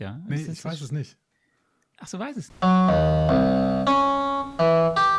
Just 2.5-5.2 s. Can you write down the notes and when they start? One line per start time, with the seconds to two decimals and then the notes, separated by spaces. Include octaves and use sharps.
2.62 F#3
2.89 D#2
3.29 C2
3.87 C#4
4.59 E3
4.96 G4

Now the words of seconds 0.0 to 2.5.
ja. Nee, das, ich weiß es nicht. Ach, du weißt es